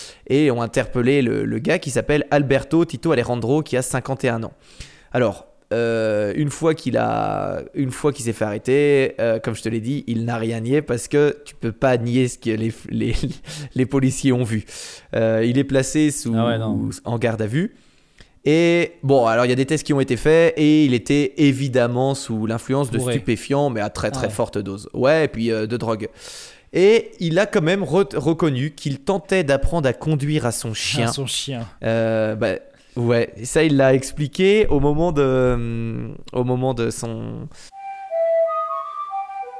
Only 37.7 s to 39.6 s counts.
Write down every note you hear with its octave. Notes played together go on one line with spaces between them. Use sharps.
G5
E5
D#6
C#6
D6
G5
G5
B4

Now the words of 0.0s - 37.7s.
et ont interpellé le, le gars qui s'appelle Alberto Tito Alejandro, qui a 51 ans. Alors, euh, une fois qu'il a, une fois qu'il s'est fait arrêter, euh, comme je te l'ai dit, il n'a rien nié parce que tu peux pas nier ce que les, les, les policiers ont vu. Euh, il est placé sous, Ah ouais, en garde à vue. Et bon, alors il y a des tests qui ont été faits et il était évidemment sous l'influence de stupéfiants, mais à très très Ah ouais. forte dose. Ouais, et puis de drogue. Et il a quand même re- reconnu qu'il tentait d'apprendre à conduire à son chien. Ah, son chien. Euh, bah, ouais, ça il l'a expliqué au moment de, hum, au moment de son,